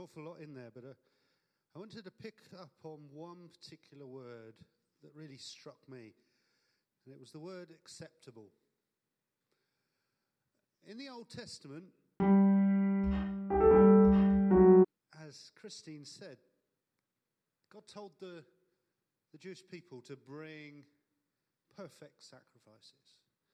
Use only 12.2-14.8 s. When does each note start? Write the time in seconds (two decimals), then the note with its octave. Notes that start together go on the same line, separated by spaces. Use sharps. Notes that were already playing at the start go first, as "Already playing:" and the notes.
Already playing: G3 G4
13.50 G4
13.60 A4
13.71 G3 G4
14.50 F#3 F#4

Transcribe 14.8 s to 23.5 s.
as Christine said, God told the, the Jewish people to bring perfect sacrifices.